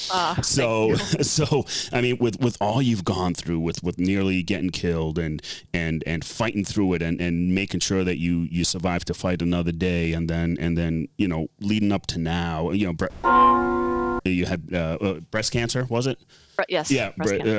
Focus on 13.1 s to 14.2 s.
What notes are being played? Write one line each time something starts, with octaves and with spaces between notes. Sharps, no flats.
B3 C#4 F4 A#5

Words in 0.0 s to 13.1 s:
Ah, so so I mean with with all you've gone through with with nearly getting killed and and and fighting through it and and making sure that you you survive to fight another day and then and then you know leading up to now you know bre-